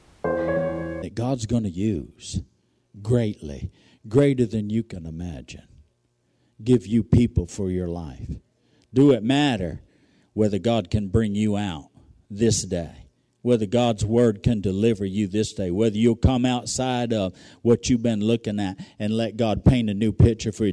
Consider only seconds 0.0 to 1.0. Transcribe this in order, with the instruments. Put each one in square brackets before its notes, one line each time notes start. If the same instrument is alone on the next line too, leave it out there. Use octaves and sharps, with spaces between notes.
[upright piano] E2 C5
C#5
E2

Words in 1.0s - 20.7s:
that God's going to use greatly, greater than you can imagine. Give you people for your life. Do it matter whether God can bring you out this day whether God's word can deliver you this day, whether you'll come outside of what you've been looking at and let God paint a new picture for you.